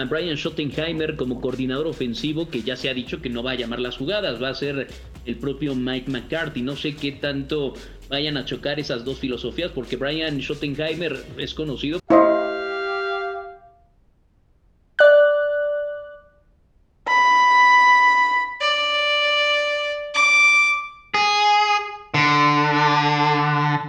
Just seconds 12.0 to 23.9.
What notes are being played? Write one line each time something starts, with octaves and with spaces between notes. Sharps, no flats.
E4 G4 C5 D#5 F5
D5 F#6
B5
D5
D6
G#4
D3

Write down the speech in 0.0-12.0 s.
Brian Schottenheimer como coordinador ofensivo que ya se ha dicho que no va a llamar las jugadas, va a ser el propio Mike McCarthy. No sé qué tanto vayan a chocar esas dos filosofías, porque Brian Schottenheimer es conocido